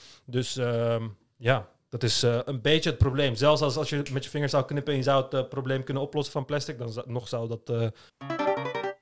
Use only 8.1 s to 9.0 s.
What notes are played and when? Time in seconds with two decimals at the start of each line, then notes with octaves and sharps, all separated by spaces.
8.21 C#3
8.30 E4
8.39 G3 D4
8.47 G4
8.57 C#3 A#4
8.65 B4
8.74 G3 A#4
8.83 G4